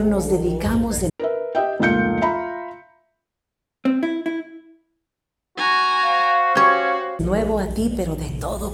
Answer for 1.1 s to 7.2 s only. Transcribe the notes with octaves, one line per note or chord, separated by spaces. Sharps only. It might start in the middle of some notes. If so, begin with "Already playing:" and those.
A#4 B4 E5
G4 D#5 E5 G5
F1 C#2 A#2 F4 G6 C#7
F4 E5 A#5 B5
C4
E4
E4
F#4 G#5 A#5
C5 F5
C#4 F#4 G4 C#5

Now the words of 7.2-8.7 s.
nuevo a ti, pero de todo